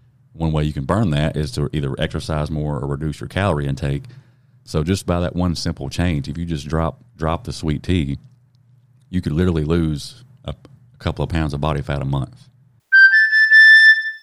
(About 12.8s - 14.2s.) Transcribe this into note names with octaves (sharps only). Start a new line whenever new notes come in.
G6
A6
A6
A6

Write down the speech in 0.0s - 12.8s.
one way you can burn that is to either exercise more or reduce your calorie intake. So just by that one simple change, if you just drop drop the sweet tea, you could literally lose a, a couple of pounds of body fat a month